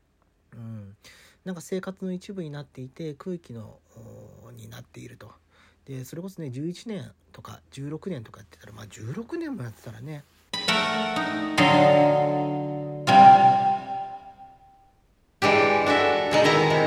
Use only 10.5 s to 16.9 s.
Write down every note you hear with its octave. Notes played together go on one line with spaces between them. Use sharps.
B5
A3 A#4 E5 F#5
D#4
D3 F#3 A4 D#5 F5 C6
C3 G3 F4
E3 G#3 D4 G4
D4 F#4 A4 E5
B2 G#3 D#4
D#3 E4 A#5
C3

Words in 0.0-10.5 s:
うん、なんか生活の一部になっていて空気のになっていると。でそれこそね11年とか16年とかやってたらまあ16年もやってたらね